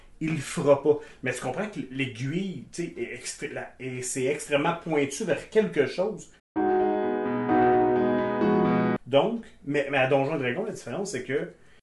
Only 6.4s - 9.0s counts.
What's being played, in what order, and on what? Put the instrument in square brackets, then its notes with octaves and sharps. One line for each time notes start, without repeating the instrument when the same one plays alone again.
[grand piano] G#3 [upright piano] D#4 F#4
[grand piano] G#3
B3
B2
[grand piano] B3 [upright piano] D#4 F#4
[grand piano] B3
G#3
B3
[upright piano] F3 G#3 [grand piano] F#4
[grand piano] B2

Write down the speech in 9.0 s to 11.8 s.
Donc, mais, mais à Donjon Dragon, la différence, c'est que